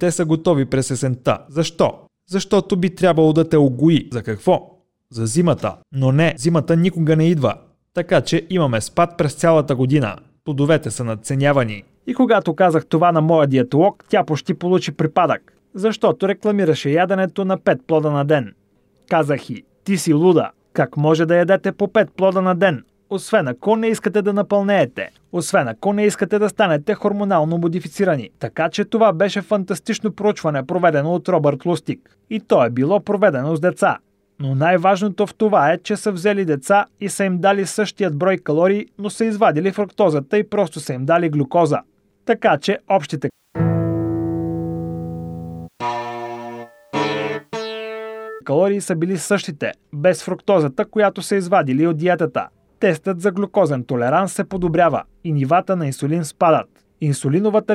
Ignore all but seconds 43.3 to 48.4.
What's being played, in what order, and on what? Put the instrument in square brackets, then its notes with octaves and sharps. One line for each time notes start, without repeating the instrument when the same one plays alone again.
[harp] E2 A2 E3
[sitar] A#2
G#2 D3 A3
A3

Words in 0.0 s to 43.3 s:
те са готови през есента. Защо? Защото би трябвало да те огои. За какво? За зимата. Но не, зимата никога не идва. Така че имаме спад през цялата година. Плодовете са надценявани. И когато казах това на моя диетолог, тя почти получи припадък, защото рекламираше яденето на 5 плода на ден. Казах и, ти си луда, как може да ядете по 5 плода на ден? Освен ако не искате да напълнеете. Освен ако не искате да станете хормонално модифицирани. Така че това беше фантастично проучване, проведено от Робърт Лустик. И то е било проведено с деца. Но най-важното в това е, че са взели деца и са им дали същият брой калории, но са извадили фруктозата и просто са им дали глюкоза. Така че общите